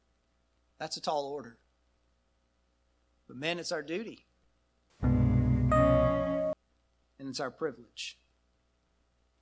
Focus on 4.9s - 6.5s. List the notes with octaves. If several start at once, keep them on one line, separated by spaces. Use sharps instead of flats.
C2 G2 B2 G#3
F3 C#4 D#5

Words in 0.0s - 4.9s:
that's a tall order. But men, it's our duty